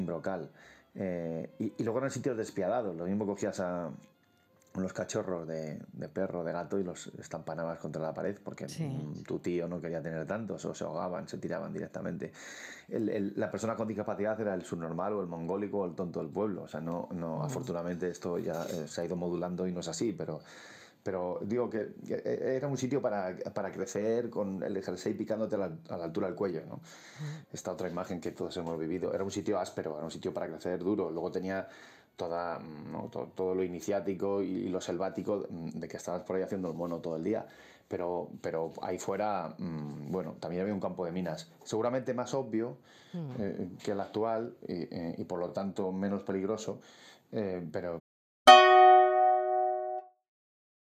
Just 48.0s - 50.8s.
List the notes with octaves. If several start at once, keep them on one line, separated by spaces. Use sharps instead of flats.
F#4 D#5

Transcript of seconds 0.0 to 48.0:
brocal. Eh, y, y, luego eran sitios despiadados. Lo mismo cogías a, los cachorros de, perro, de gato y los estampanabas contra la pared porque tu tío no quería tener tantos o se ahogaban, se tiraban directamente. la persona con discapacidad era el subnormal o el mongólico o el tonto del pueblo. O sea, no, no mm. afortunadamente esto ya eh, se ha ido modulando y no es así, pero, pero digo que, era un sitio para, para, crecer con el jersey picándote a la, a la altura del cuello. ¿no? Mm. Esta otra imagen que todos hemos vivido. Era un sitio áspero, era un sitio para crecer duro. Luego tenía toda, todo, lo iniciático y, lo selvático de que estabas por ahí haciendo el mono todo el día. Pero, pero ahí fuera, mm, bueno, también había un campo de minas. Seguramente más obvio mm. eh, que el actual y, por lo tanto menos peligroso. pero,